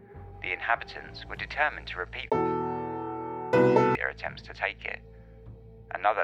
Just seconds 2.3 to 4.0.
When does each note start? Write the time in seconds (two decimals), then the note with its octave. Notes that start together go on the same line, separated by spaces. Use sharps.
2.32 E2 B2 A4
3.53 C2 B2 B4
3.76 A4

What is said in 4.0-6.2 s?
their attempts to take it. Another